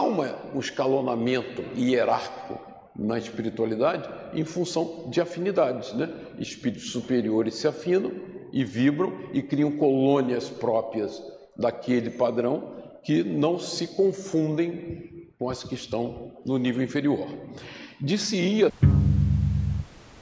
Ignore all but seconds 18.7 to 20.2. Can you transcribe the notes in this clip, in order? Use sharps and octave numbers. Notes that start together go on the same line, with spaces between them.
D2 G2 C#3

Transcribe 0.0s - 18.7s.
uma, um escalonamento hierárquico na espiritualidade em função de afinidades. Né? Espíritos superiores se afinam e vibram e criam colônias próprias daquele padrão que não se confundem com as que estão no nível inferior. Disse-ia